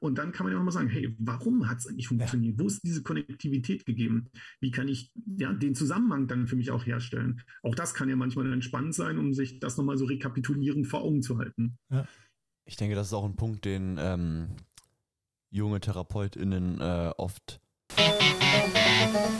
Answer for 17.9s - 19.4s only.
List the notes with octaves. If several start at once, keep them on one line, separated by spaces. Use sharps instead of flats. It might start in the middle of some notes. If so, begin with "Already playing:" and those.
E3 G#3
D3 F#3
C#3 F#3
G#3
F#3
G#2 A3
A2 F#3
A3
G#3
A3